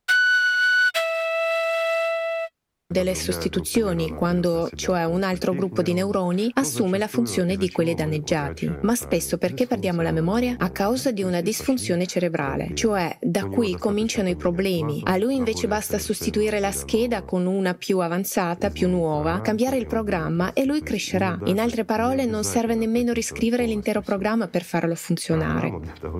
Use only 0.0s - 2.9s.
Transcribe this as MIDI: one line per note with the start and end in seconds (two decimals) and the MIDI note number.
0.09 0.89 90
0.95 2.45 76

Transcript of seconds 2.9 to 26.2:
delle sostituzioni, quando cioè un altro gruppo di neuroni assume la funzione di quelli danneggiati. Ma spesso perché perdiamo la memoria? A causa di una disfunzione cerebrale, cioè da qui cominciano i problemi. A lui invece basta sostituire la scheda con una più avanzata, più nuova, cambiare il programma e lui crescerà. In altre parole, non serve nemmeno riscrivere l'intero programma per farlo funzionare.